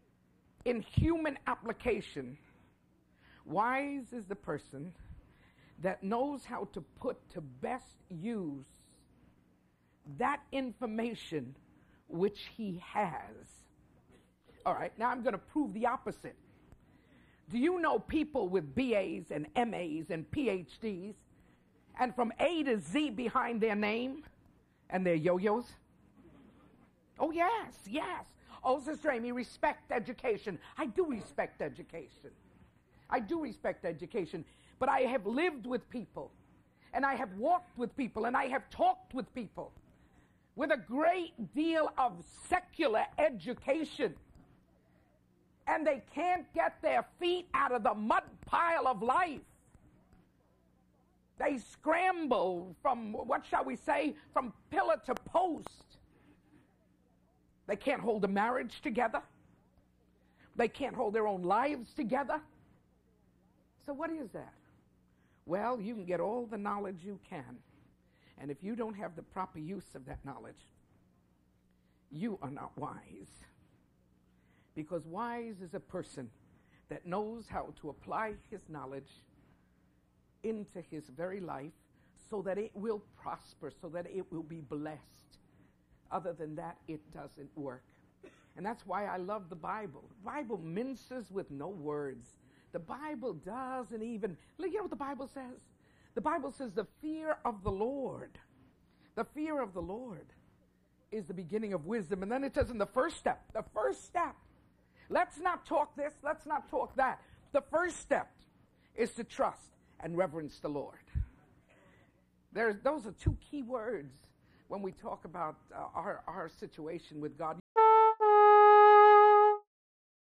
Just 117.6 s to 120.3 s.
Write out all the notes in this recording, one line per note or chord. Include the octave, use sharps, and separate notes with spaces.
A4
G#4